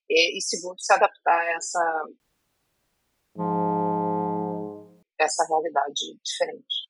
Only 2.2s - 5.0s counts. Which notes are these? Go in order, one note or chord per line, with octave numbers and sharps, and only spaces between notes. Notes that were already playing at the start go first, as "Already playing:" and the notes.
G#2 F3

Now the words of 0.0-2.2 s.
E, e segundo, se adaptar a essa,